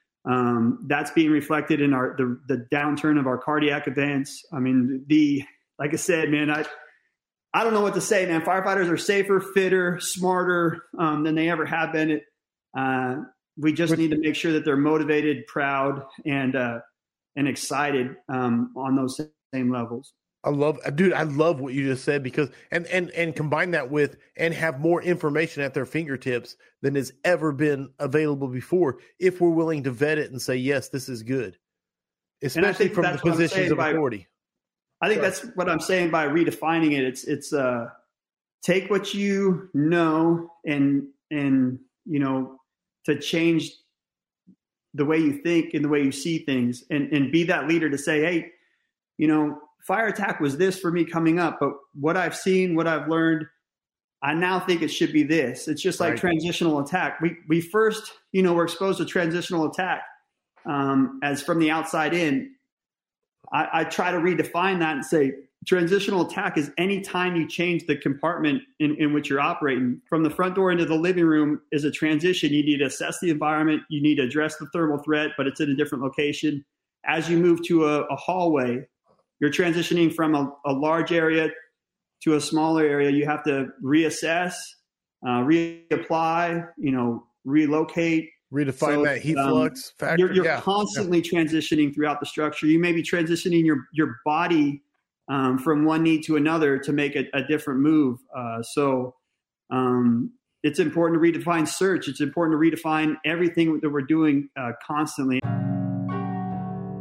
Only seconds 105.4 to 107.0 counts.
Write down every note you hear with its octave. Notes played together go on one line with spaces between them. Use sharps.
A#2 C#3 F#3 G#3 F5
G4 A#4 F#5 C#6
D2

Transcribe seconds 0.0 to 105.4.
Um, that's being reflected in our the, the downturn of our cardiac events. I mean, the like I said, man, I I don't know what to say, man. Firefighters are safer, fitter, smarter um, than they ever have been. It, uh, we just need to make sure that they're motivated, proud, and uh, and excited um, on those same levels. I love, dude. I love what you just said because and and and combine that with and have more information at their fingertips than has ever been available before. If we're willing to vet it and say yes, this is good, especially from the positions of authority. I think Sorry. that's what I'm saying by redefining it. It's it's uh take what you know and and you know to change the way you think and the way you see things and, and be that leader to say, hey, you know, fire attack was this for me coming up, but what I've seen, what I've learned, I now think it should be this. It's just like right. transitional attack. We we first, you know, we're exposed to transitional attack um, as from the outside in. I, I try to redefine that and say transitional attack is any time you change the compartment in, in which you're operating from the front door into the living room is a transition you need to assess the environment you need to address the thermal threat but it's in a different location as you move to a, a hallway you're transitioning from a, a, large area to a smaller area you have to reassess uh, reapply you know relocate redefine so, that heat um, flux factor you're, you're yeah. constantly yeah. transitioning throughout the structure you may be transitioning your your body um, from one need to another to make a, a different move. Uh, so um, it's important to redefine search. It's important to redefine everything that we're doing uh, constantly.